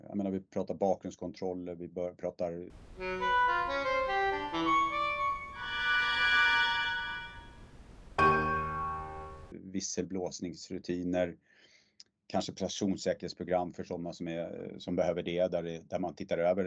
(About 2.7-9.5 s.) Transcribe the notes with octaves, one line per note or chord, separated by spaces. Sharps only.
F#3
B4
F4
C#4
C5
G4
D4
E3
C#6
D5
C#6
A#5 B5 D6 F#6 G#6 A6
D#2 C#6 G6 D#7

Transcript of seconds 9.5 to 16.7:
visselblåsningsrutiner, kanske personsäkerhetsprogram för sådana som, är, som behöver det, där, det, där man tittar över